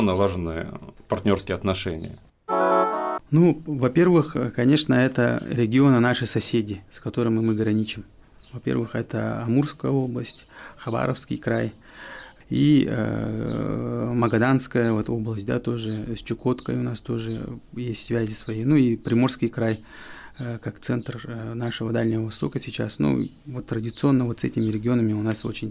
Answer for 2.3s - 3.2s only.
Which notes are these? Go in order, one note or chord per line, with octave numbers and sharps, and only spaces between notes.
F#3 C#4 E4 A4
B4
A4
A3 D#4 F#4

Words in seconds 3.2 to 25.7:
Ну, во-первых, конечно, это регионы наши соседи, с которыми мы граничим. Во-первых, это Амурская область, Хабаровский край– и э, Магаданская вот область, да, тоже. С Чукоткой у нас тоже есть связи свои, ну и Приморский край э, как центр э, нашего Дальнего Востока сейчас, ну вот традиционно вот с этими регионами у нас очень